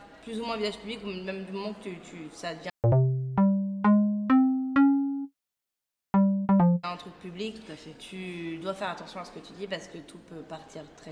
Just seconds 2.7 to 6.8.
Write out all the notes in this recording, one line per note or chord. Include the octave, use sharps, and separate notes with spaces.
A#2
C3
G3
G#3
C4
C#4
G3
G3
F3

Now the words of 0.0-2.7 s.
plus ou moins un visage public, ou même du moment que tu, tu- ça devient